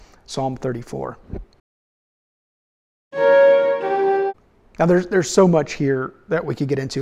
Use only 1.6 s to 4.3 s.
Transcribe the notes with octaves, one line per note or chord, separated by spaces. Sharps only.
A#4 C#5
G4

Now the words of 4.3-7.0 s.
Now, there's, there's so much here that we could get into.